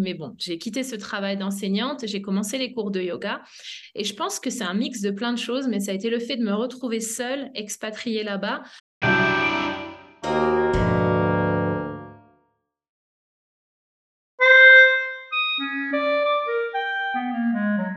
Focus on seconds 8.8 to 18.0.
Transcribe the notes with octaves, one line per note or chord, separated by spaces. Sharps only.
C2 F#2 D4 E4 G5
D#2 A#3 C4 F#4 D#5
D2 G#2 B2 D3 F3 B3
C5
D#6
C#4
D5
D6
A#4
G5
B3
A#3
G#3
F#3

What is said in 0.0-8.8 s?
Mais bon, j'ai quitté ce travail d'enseignante. J'ai commencé les cours de yoga. Et je pense que c'est un mix de plein de choses. Mais ça a été le fait de me retrouver seule, expatriée là-bas,